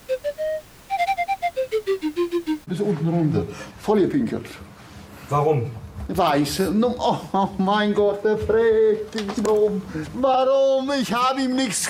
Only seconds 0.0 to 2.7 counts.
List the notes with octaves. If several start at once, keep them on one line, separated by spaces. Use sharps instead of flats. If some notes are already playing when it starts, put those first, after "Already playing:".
C5
D5
D#5
G5
F5
G5
F5
G5
F5
C5
A4
G4
D#4
F4
F4
D#4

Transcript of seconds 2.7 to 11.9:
bis unten runter. Voll gepinkelt. Warum? Weiße Nummer. Oh, oh mein Gott, der fragt sich rum. Warum? Ich habe ihm nichts